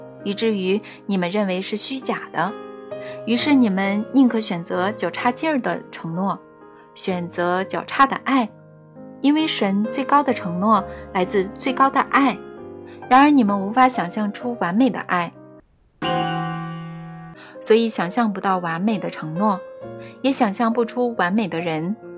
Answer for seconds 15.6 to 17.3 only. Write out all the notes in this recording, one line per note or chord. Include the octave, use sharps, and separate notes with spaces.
E3 F#4 C5 G5 F7 F#7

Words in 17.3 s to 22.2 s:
所以想象不到完美的承诺，也想象不出完美的人。